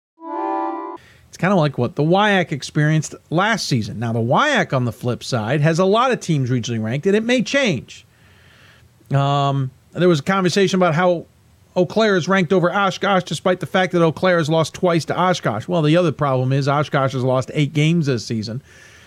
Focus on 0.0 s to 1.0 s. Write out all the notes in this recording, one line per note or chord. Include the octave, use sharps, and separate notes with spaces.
D4 E4 F4 G4